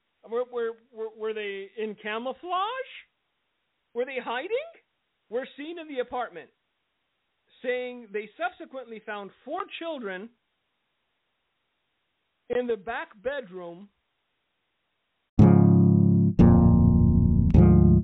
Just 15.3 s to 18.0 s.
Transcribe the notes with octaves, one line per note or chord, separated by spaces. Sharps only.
G#2 C#3 E3 F3
D1 F2 A#2
D2 G#2 F3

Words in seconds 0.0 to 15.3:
were, were, were, were they in camouflage? Were they hiding? Were seen in the apartment, saying they subsequently found four children in the back bedroom